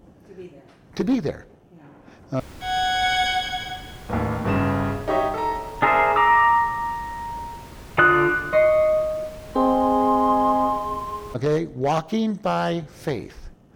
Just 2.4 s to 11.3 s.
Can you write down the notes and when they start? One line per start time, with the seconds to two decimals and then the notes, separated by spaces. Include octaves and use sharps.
2.62 F#5 G#6
4.09 A1 D#2
4.45 G1 G2 C#3 E7
5.08 D#4 G4 C#5 E5
5.34 A4 A#5
5.82 D4 G#4 A#4 C5 E5
6.16 A#5 D6 E6
7.98 D3 F4 D5 D#6 F#6
8.53 D#5 C#6 A#6 C7
9.56 G#3 C4 G#4 C6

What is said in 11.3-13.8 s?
Okay? Walking by faith.